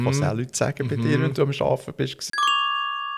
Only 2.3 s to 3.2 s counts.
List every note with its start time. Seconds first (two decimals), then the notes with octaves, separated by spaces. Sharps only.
2.33 G#6
2.38 D6
2.43 C#6
2.47 F7